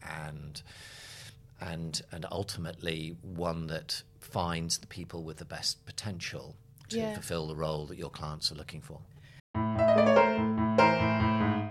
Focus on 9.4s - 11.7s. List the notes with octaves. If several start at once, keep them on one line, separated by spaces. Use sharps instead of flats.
A2
A2 E5
D#5
A3 D5
C#5
A3 A#4 C5
A2
A2
E3 A#4 C5
A2
A2
G#2